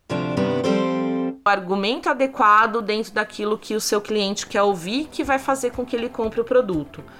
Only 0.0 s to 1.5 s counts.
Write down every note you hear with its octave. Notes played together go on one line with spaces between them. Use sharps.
D2 C3 F3 D4
G2 C3 D#3 G3 B3 D4
F3 G3 C4 A4 C5